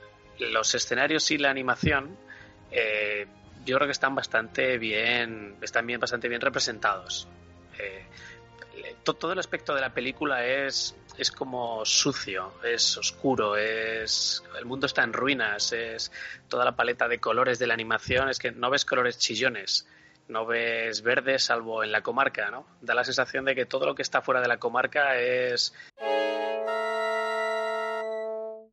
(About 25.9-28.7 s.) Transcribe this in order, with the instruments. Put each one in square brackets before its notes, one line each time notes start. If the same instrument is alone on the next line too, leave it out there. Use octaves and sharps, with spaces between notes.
[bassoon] A3 [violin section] D#4 G#4 C#5
[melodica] E5 F5 A#5 [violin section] B6